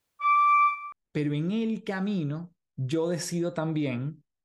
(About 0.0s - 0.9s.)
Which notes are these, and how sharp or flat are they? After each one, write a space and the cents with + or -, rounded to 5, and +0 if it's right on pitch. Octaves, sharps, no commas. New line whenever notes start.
D6 -5